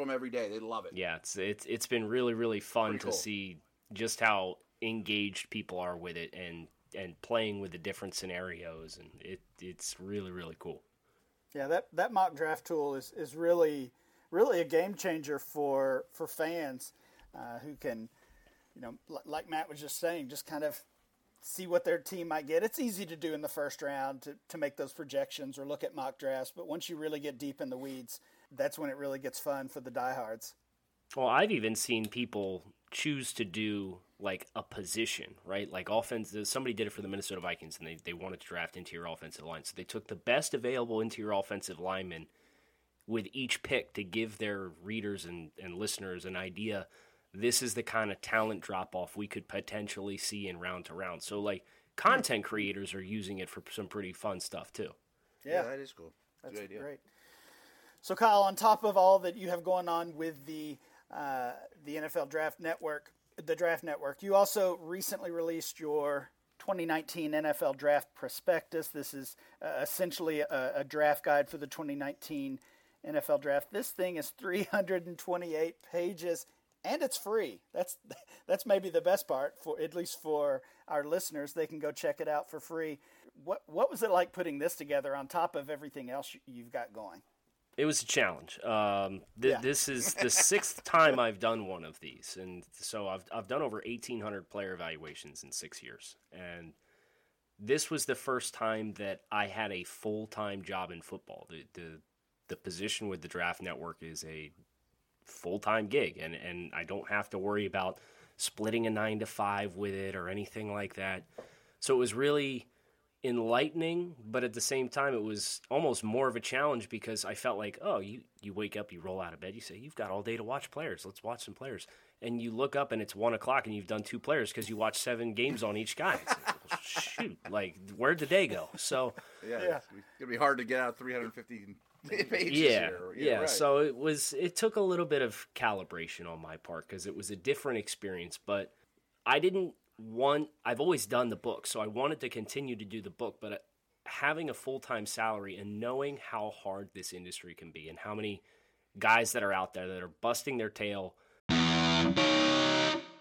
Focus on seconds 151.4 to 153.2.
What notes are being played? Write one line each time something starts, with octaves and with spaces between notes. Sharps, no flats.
E2
D#4 C#5